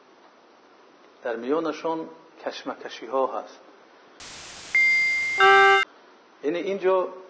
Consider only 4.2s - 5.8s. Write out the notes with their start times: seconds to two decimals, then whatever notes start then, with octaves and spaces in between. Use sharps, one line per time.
4.75 C7
5.40 G4 E6 G6 F7